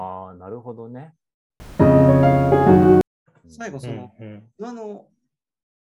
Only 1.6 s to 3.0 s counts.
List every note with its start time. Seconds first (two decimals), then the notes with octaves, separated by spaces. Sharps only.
1.80 F2 C#3 D#5
2.08 C#5
2.23 F5
2.52 G#4
2.66 F#2 D#3 F#4
2.83 F#4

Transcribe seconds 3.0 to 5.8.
最後、その、うんあの、